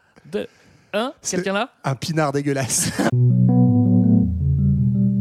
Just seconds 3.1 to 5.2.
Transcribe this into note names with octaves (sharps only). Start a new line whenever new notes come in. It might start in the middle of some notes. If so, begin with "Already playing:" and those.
B2
F#3
B3
A2
F#3
A3
E2
C#3
G3
B2
G3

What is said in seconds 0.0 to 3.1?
2, 1. Quelqu'un là Un pinard dégueulasse.